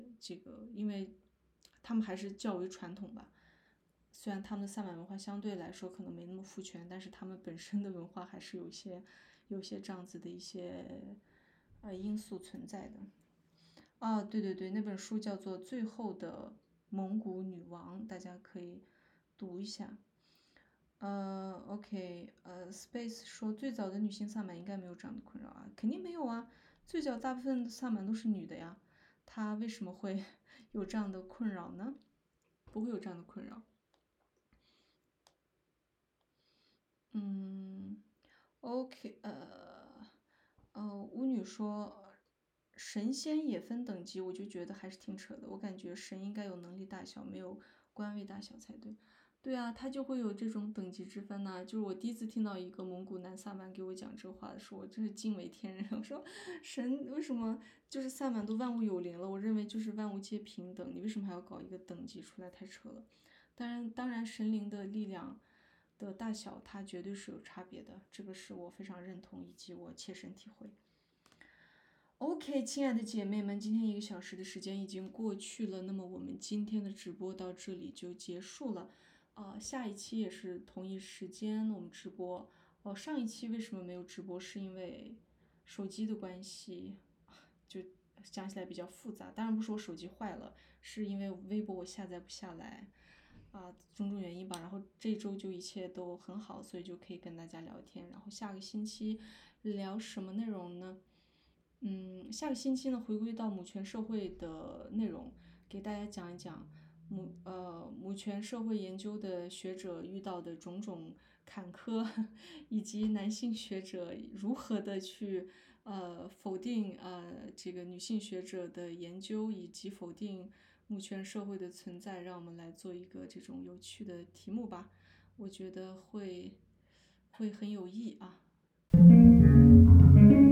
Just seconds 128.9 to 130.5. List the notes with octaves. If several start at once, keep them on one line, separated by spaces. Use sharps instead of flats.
F3
A#3
D#2
C#3
A#3
F2
F2
C#3
G#3
C#4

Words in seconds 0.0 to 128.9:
这个因为他们还是较为传统吧，虽然他们的萨满文化相对来说可能没那么父权，但是他们本身的文化还是有些有些这样子的一些呃因素存在的。啊，对对对，那本书叫做《最后的蒙古女王》，大家可以读一下。呃，OK，呃，Space 说最早的女性萨满应该没有这样的困扰啊，肯定没有啊，最早大部分的萨满都是女的呀，她为什么会有这样的困扰呢？不会有这样的困扰。嗯，OK，呃，呃，巫女说神仙也分等级，我就觉得还是挺扯的，我感觉神应该有能力大小，没有官位大小才对。对啊，他就会有这种等级之分呐。就是我第一次听到一个蒙古男萨满给我讲这话的时候，我真是惊为天人。我说，神为什么就是萨满都万物有灵了？我认为就是万物皆平等，你为什么还要搞一个等级出来？太扯了。当然，当然，神灵的力量的大小，它绝对是有差别的，这个是我非常认同以及我切身体会。OK，亲爱的姐妹们，今天一个小时的时间已经过去了，那么我们今天的直播到这里就结束了。呃，下一期也是同一时间我们直播。哦，上一期为什么没有直播？是因为手机的关系，就讲起来比较复杂。当然不是我手机坏了，是因为微博我下载不下来，啊，种种原因吧。然后这周就一切都很好，所以就可以跟大家聊天。然后下个星期聊什么内容呢？嗯，下个星期呢，回归到母权社会的内容，给大家讲一讲。母呃母权社会研究的学者遇到的种种坎坷，以及男性学者如何的去呃否定呃这个女性学者的研究，以及否定母权社会的存在，让我们来做一个这种有趣的题目吧，我觉得会会很有益啊。